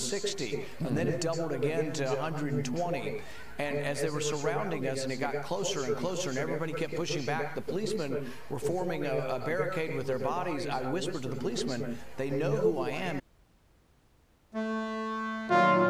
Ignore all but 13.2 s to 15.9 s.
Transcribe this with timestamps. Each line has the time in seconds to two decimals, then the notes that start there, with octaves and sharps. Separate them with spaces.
14.54 A3
15.50 A#2 D#3 F#3 F4